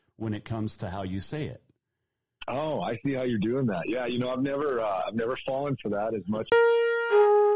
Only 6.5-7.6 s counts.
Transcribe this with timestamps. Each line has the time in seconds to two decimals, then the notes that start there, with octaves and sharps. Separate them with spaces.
6.52 A#4
7.11 G#4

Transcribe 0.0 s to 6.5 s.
when it comes to how you say it. Oh, I see how you're doing that. Yeah, you know, I've never, uh, I've never fallen for that as much.